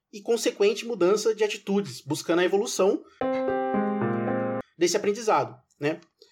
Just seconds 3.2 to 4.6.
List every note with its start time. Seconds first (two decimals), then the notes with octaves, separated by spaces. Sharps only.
3.21 C4
3.48 G4
3.74 G#3
4.01 A#2
4.27 C4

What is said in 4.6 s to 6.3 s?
desse aprendizado, né?